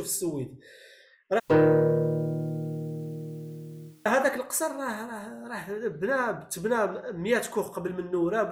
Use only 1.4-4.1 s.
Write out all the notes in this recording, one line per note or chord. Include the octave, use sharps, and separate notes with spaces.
A#2 D#3 B4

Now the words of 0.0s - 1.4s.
السويد. راه